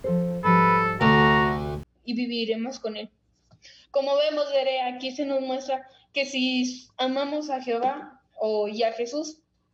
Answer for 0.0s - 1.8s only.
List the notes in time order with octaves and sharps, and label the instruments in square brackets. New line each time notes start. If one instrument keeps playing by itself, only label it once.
[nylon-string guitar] F3 A4 C5
[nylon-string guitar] G#2 F3 G3 [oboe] A4 [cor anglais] B4
[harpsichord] D2 [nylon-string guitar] C3 A3 A4 [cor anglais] F#4 [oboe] A#5